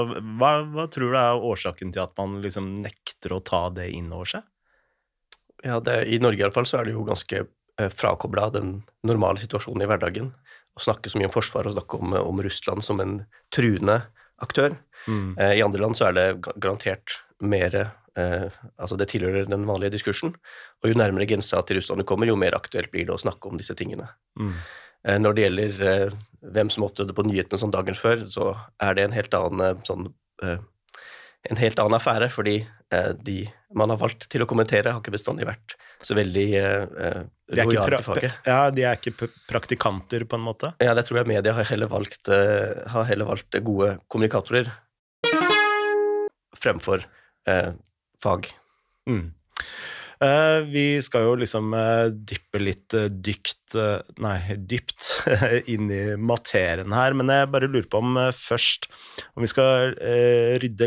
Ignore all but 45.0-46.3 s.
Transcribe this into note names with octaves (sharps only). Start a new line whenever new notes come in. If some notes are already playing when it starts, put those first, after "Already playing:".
A#4
D#4
F4
G#4